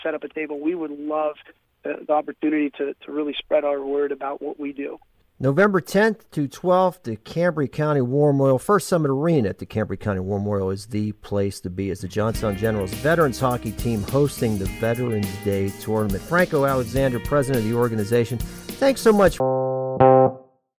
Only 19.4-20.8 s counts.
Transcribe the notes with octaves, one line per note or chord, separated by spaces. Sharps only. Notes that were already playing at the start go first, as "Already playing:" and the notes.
Already playing: C3
C3